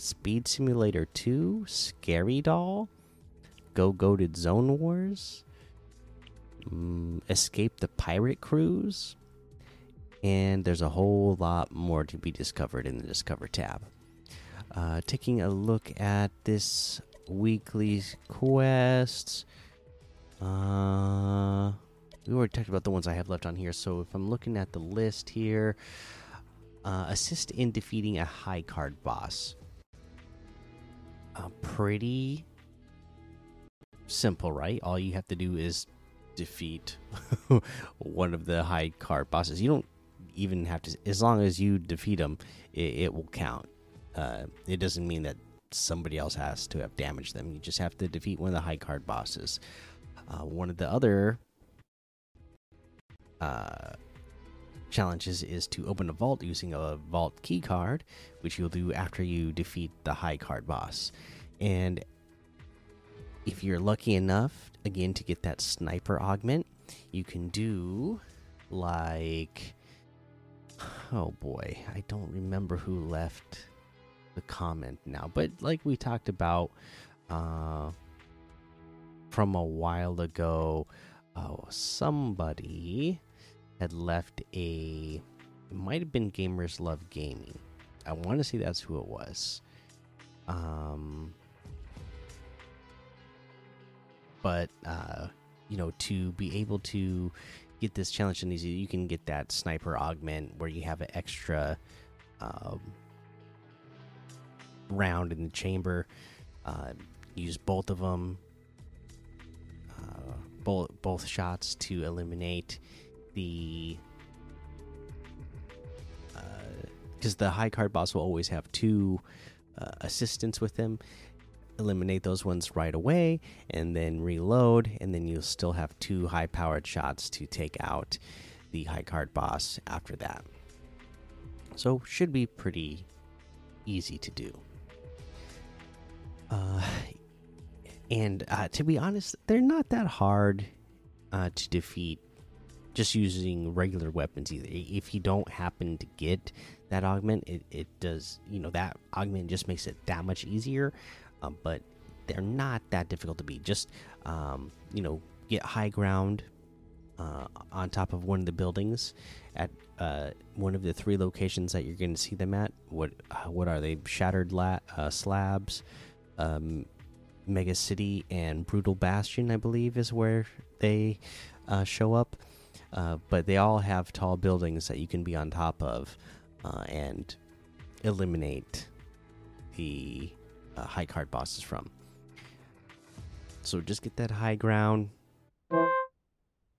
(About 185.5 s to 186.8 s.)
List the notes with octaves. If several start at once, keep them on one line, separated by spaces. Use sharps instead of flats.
E3 C5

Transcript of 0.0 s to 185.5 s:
Speed Simulator 2, Scary Doll, Go Goated Zone Wars, um, Escape the Pirate Cruise, and there's a whole lot more to be discovered in the Discover tab. Uh, taking a look at this weekly quest. Uh, we already talked about the ones I have left on here. So if I'm looking at the list here, uh, assist in defeating a high card boss. Uh, pretty simple, right? All you have to do is defeat one of the high card bosses. You don't even have to, as long as you defeat them, it, it will count. Uh, it doesn't mean that somebody else has to have damaged them. You just have to defeat one of the high card bosses. Uh, one of the other uh, challenges is to open a vault using a vault key card, which you'll do after you defeat the high card boss. And if you're lucky enough, again, to get that sniper augment, you can do like. Oh boy, I don't remember who left the comment now, but like we talked about uh, from a while ago, oh, somebody had left a. It might have been Gamers Love Gaming. I want to say that's who it was. Um, but uh, you know, to be able to get this challenge in easy, you can get that sniper augment where you have an extra um, round in the chamber. Uh, use both of them, uh, both both shots to eliminate the because uh, the high card boss will always have two uh, assistants with them. Eliminate those ones right away, and then reload, and then you'll still have two high powered shots to take out the high card boss after that. So should be pretty easy to do. Uh, and uh, to be honest, they're not that hard uh, to defeat just using regular weapons either. If you don't happen to get that augment, it, it does, you know, that augment just makes it that much easier. Um, but they're not that difficult to beat. Just, um, you know, get high ground uh, on top of one of the buildings at uh, one of the three locations that you're going to see them at. What uh, what are they? Shattered uh, slabs, um, Mega City, and Brutal Bastion, I believe, is where they uh, show up. Uh, but they all have tall buildings that you can be on top of uh, and eliminate the uh, high card bosses from. So just get that high ground,